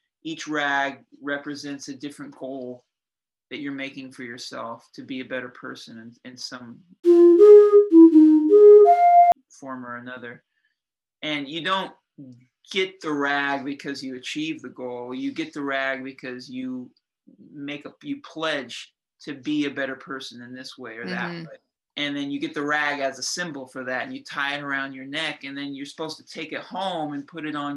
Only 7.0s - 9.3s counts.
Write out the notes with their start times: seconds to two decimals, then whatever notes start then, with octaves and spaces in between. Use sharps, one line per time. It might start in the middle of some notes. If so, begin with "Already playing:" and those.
7.06 F4
7.38 G#4
7.91 E4
8.12 D#4
8.50 G#4
8.85 F5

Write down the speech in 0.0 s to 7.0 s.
each rag represents a different goal that you're making for yourself to be a better person in, in some